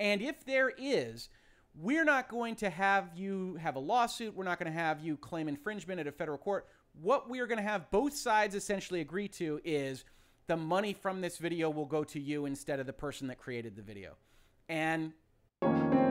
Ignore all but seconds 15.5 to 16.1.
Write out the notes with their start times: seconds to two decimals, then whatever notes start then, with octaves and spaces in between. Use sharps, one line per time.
15.62 F2 D#3 A#3 C#4 C#5
15.92 C4 C5